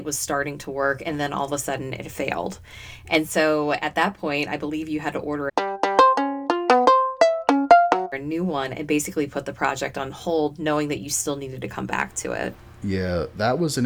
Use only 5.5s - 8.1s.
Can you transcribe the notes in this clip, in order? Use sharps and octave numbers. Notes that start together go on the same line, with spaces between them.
G3
G3
C5
C#4
F4
B3
C5
E5
C#4
F5
F#3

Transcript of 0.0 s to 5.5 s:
was starting to work, and then all of a sudden it failed. And so at that point, I believe you had to order